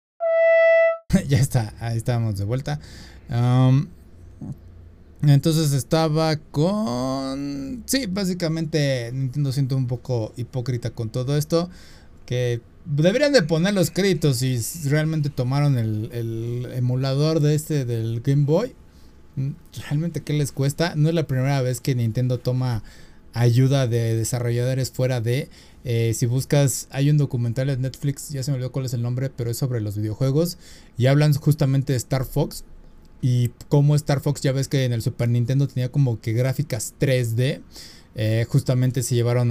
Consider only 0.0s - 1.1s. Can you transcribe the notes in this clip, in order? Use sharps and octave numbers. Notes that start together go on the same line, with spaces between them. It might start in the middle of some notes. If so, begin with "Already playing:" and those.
E5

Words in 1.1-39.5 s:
ya está. Ahí estábamos de vuelta. entonces estaba con... Sí, básicamente Nintendo siento un poco hipócrita con todo esto. Que deberían de poner los créditos si realmente tomaron el, el emulador de este del Game Boy. Realmente, ¿qué les cuesta? No es la primera vez que Nintendo toma ayuda de desarrolladores fuera de. Eh, si buscas, hay un documental en Netflix, ya se me olvidó cuál es el nombre, pero es sobre los videojuegos. Y hablan justamente de Star Fox. Y como Star Fox, ya ves que en el Super Nintendo tenía como que gráficas 3D. Eh, justamente se llevaron